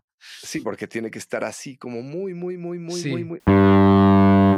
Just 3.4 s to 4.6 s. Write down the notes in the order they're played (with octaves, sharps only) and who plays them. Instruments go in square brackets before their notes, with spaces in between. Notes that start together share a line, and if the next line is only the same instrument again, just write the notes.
[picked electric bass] G2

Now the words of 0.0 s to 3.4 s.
Sí, porque tiene que estar así como muy, muy, muy, muy, Sí. muy, muy.